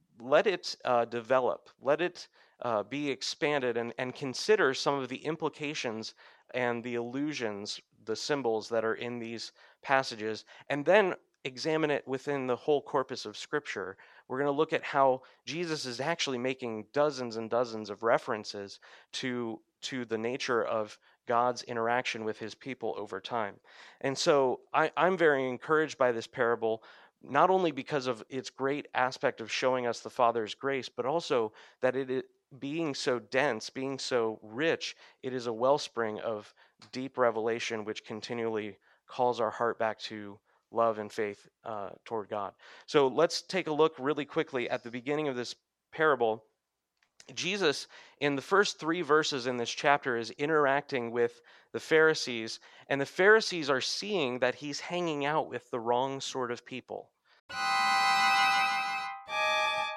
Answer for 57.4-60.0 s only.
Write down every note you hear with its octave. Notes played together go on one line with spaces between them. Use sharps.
G5 B5 C6 D#6 E6 F#6
D#5 G#5 A5 D6